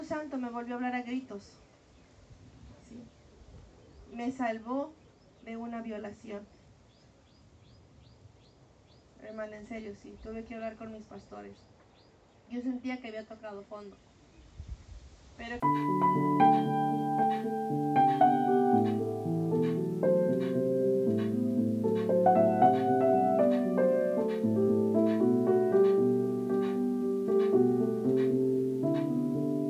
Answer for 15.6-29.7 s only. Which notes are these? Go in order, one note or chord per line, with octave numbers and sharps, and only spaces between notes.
D3 B5
F#3
B5
D3
A3 G5
D3
A3
A3 G5
A3
D3
C3 G5
B3 F#5
B3 G4
A2
A3
E3
B2 A4
F#3
F#3 C5
C3
C3
G3
A2
B3
A2
F#3 A4
F#3 C5
F#5
A2 E5
C3 F#5
C3
E5
G3
B3 D5
F#3
C5
F#3
A3 A4
A2
G4
A2
A3 E4
B2 F#4
A3 F#4
G3 G4
B2
B3
G3 G4
B3
G3
A3 G4
B2 F#4
A3
C3
C3
C3
D3 E4
B3
D3